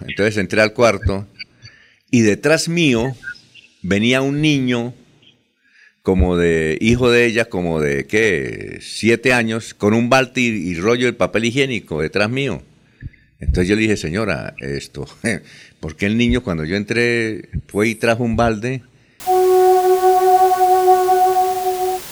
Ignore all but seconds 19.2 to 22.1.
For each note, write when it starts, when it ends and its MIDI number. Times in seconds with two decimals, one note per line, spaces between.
19.27 21.94 66
19.27 21.94 78